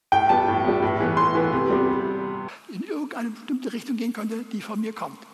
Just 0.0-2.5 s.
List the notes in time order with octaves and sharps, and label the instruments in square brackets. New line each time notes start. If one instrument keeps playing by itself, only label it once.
[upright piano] A2 G5
G3 B3 A5
A2
G3 B3
A2
E3 B3
A2 C6
E3 B3
C3
G3 B3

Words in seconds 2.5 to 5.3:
in irgendeine bestimmte Richtung gehen könnte, die von mir kommt.